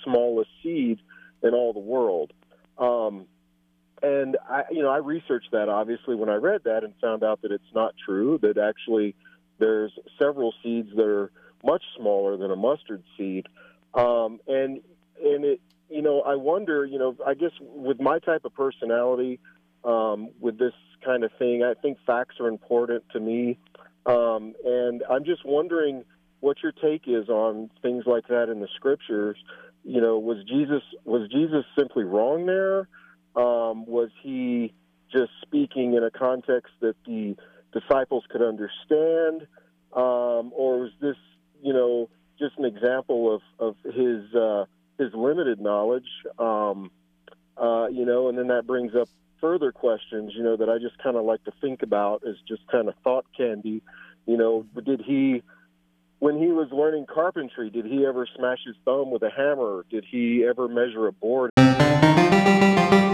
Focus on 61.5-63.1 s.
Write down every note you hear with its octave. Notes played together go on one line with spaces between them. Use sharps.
C3 C4
D3 D4
D#3 D#4
F3 F4
G3 G4
G3 G4
G3 G4
F3 F4
G3 G4